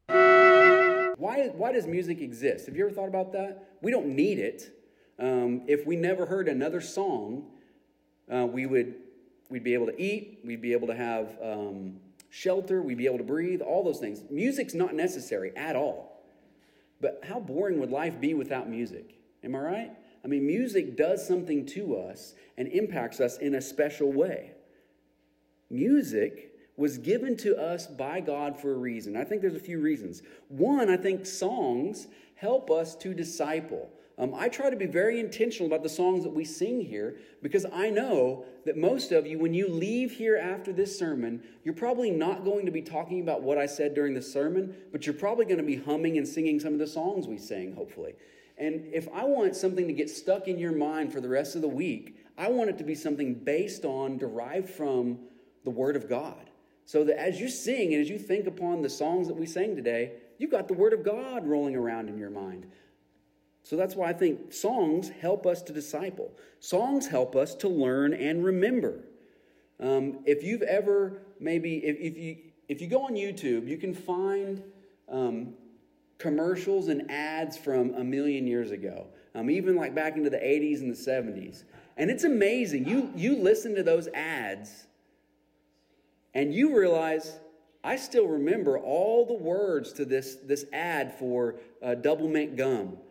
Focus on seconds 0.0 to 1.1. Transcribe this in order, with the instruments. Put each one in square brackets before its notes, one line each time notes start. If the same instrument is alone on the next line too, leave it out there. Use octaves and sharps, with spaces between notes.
[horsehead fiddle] F#4 E5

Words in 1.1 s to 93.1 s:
Why, why does music exist? Have you ever thought about that? We don't need it. Um, if we never heard another song, uh, we would we'd be able to eat, we'd be able to have um, shelter, we'd be able to breathe, all those things. Music's not necessary at all. But how boring would life be without music? Am I right? I mean, music does something to us and impacts us in a special way. Music was given to us by God for a reason. I think there's a few reasons. One, I think songs help us to disciple. Um, I try to be very intentional about the songs that we sing here because I know that most of you, when you leave here after this sermon, you're probably not going to be talking about what I said during the sermon, but you're probably going to be humming and singing some of the songs we sang, hopefully. And if I want something to get stuck in your mind for the rest of the week, I want it to be something based on, derived from the Word of God. So that as you sing and as you think upon the songs that we sang today, you've got the Word of God rolling around in your mind. So that's why I think songs help us to disciple. Songs help us to learn and remember. Um, if you've ever maybe if, if you if you go on YouTube, you can find um, commercials and ads from a million years ago, um, even like back into the 80s and the 70s. And it's amazing. You you listen to those ads and you realize I still remember all the words to this, this ad for uh, Doublemint gum.